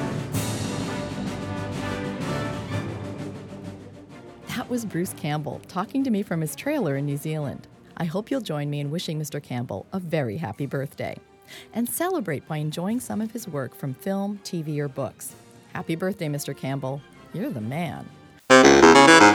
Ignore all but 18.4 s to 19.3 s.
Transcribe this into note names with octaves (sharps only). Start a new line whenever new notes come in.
C3
C#2
E2
C#3
E3
G#2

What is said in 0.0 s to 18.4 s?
Was Bruce Campbell talking to me from his trailer in New Zealand. I hope you'll join me in wishing Mr. Campbell a very happy birthday and celebrate by enjoying some of his work from film, TV, or books. Happy birthday, Mr. Campbell. You're the man.